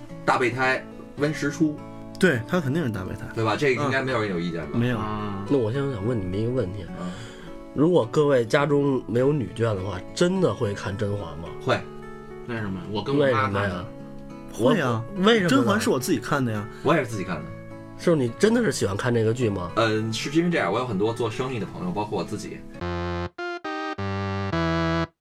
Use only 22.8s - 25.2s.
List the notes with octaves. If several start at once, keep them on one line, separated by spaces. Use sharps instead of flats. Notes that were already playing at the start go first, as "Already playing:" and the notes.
F2
F4
D#4 G4
G2
E2 E3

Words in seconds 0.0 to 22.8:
大备胎温实初，对他肯定是大备胎，对吧？这个应该没有人有意见吧？没有。啊，那我现在想问你们一个问题：嗯，如果各位家中没有女眷的话，真的会看甄嬛吗？会，为什么？我跟我为妈看的什么呀？会呀，为什么呢？甄嬛是我自己看的呀。我也是自己看的。是不是你真的是喜欢看这个剧吗？嗯，是因为这样，我有很多做生意的朋友，包括我自己。